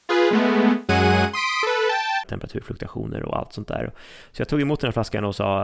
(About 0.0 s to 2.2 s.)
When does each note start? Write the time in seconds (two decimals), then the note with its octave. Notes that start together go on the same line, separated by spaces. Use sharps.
0.09 F4 G#4 B4
0.31 G#3 A3 B3
0.89 F#2 F#3 G#3 F#5 G#5 D#7
1.33 C6 D#6 B6 D7
1.63 A4 B4
1.89 G5 A5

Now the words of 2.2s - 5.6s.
temperaturfluktuationer och allt sånt där. Så jag tog emot den här flaskan och sa,